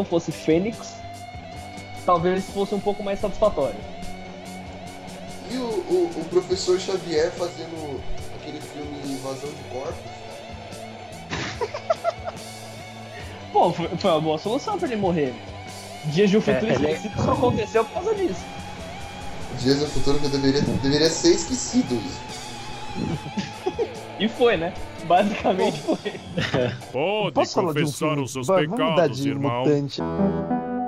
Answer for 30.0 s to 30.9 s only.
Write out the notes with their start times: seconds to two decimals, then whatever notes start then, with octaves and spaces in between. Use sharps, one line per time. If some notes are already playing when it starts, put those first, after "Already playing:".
Already playing: E2 E3
30.19 G3
30.50 B3